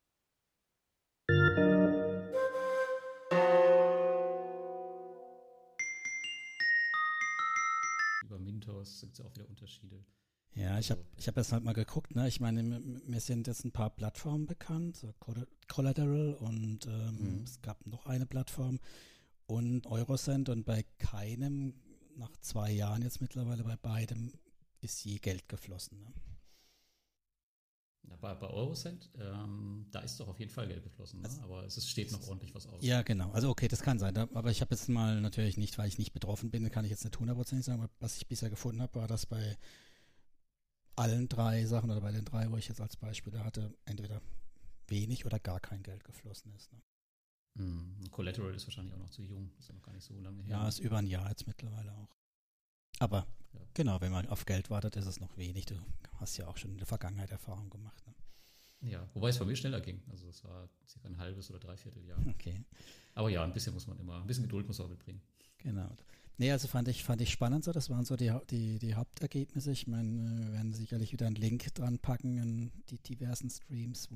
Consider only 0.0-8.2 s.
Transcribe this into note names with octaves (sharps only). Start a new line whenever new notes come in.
G2 D3 F4 A#4 F6 A6
F#3 D4 A#4 D#5
C5
C5
F3 B3 F#4
C7
C7
F7
A#6
D#6
C7
E6
C7
C7
A6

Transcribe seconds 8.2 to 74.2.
Wie bei Mintos gibt es ja auch wieder Unterschiede. Ja, ich habe ich hab das halt mal geguckt. Ne? Ich meine, mir sind jetzt ein paar Plattformen bekannt, so Collateral und ähm, mhm. es gab noch eine Plattform und Eurocent und bei keinem, nach zwei Jahren jetzt mittlerweile bei beidem, ist je Geld geflossen. Ne? Ja, bei, bei Eurocent, ähm, da ist doch auf jeden Fall Geld geflossen, ne? aber es steht noch ordentlich was aus. Ja, genau. Also okay, das kann sein. Aber ich habe jetzt mal natürlich nicht, weil ich nicht betroffen bin, kann ich jetzt nicht hundertprozentig sagen, aber was ich bisher gefunden habe, war, dass bei allen drei Sachen oder bei den drei, wo ich jetzt als Beispiel hatte, entweder wenig oder gar kein Geld geflossen ist. Ne? Mm, Collateral ist wahrscheinlich auch noch zu jung, ist ja noch gar nicht so lange her. Ja, ist über ein Jahr jetzt mittlerweile auch. Aber ja. genau, wenn man auf Geld wartet, ist es noch wenig. Du hast ja auch schon in der Vergangenheit Erfahrung gemacht. Ne? Ja, wobei es bei mir schneller ging. Also es war circa ein halbes oder dreiviertel Jahr. Okay. Aber ja, ein bisschen muss man immer, ein bisschen Geduld muss man mitbringen. Genau. Nee, also fand ich, fand ich spannend so. Das waren so die, die, die Hauptergebnisse. Ich meine, wir werden sicherlich wieder einen Link dran packen in die diversen Streams, wo